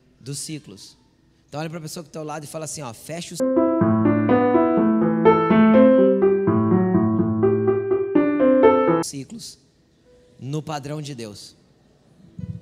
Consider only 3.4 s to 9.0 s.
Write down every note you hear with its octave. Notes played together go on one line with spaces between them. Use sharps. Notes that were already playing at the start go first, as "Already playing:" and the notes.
Already playing: C4
E4
A2
D4
B3
E4
A3
E3
A4
A3
C4
G3
G4
A2
F#3
A2
A2
G4
G4
G4
D4
C4
A4
E3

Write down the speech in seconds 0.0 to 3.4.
dos ciclos. Então olha para a pessoa que está ao lado e fala assim: ó, fecha os